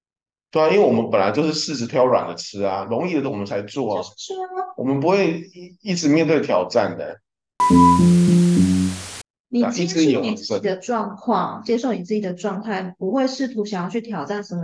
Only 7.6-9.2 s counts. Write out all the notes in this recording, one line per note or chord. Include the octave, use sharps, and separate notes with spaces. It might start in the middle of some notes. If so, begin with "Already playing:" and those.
Already playing: B5
F2
F3
F3
F#2